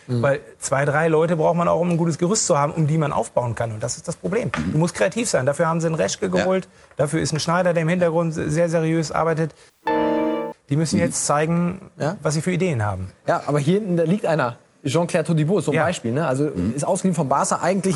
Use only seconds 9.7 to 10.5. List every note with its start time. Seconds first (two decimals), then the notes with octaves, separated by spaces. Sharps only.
9.87 E3 A#3 D#4 A#4 C5 D5 A5